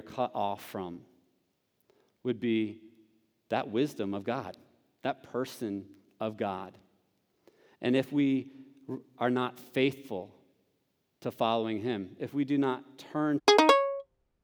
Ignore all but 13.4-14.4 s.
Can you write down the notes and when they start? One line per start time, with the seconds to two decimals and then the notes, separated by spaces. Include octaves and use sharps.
13.48 G#4
13.58 D#4
13.69 C#5